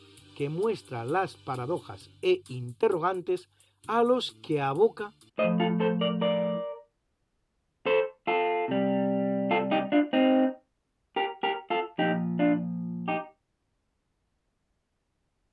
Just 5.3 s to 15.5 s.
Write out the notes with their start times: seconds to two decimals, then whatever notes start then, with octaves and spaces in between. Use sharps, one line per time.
5.38 A2 C5 D#5
5.44 F3
5.60 F4 A4
5.80 A4 C5
6.01 A#4 D5
6.21 A#4 D5
7.86 A4 C5
8.27 F4 A4
8.68 C3 G3
9.51 F4 A4
9.71 D#4 G4
9.92 D4 F4
10.13 C4 D#4
11.16 G4 A#4
11.43 G4 A#4
11.70 F4 A4
11.98 A#2 F3 D#4 G4
12.39 D4 F4
13.08 D#4 G4